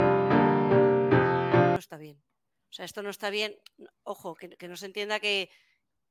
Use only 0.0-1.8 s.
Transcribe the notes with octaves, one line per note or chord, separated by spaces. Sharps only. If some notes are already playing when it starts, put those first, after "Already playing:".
Already playing: F2 C3 G3 D4 F4
F2 D3 G3 A#3
C3 A#3 D4 G4
F2 C3 F3
C3 F3 D4 F4